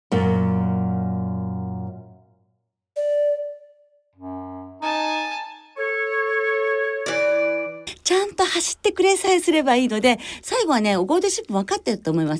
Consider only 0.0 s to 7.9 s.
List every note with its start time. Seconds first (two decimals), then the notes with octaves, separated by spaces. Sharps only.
0.12 F#2 A#2
2.96 D5
4.16 F#2
4.82 D#4 G#5 A5
5.78 A4 C#5
7.06 E3 D5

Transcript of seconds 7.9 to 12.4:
ちゃんと走ってくれさえすればいいので、最後はね、ゴールドシップ分かってると思います。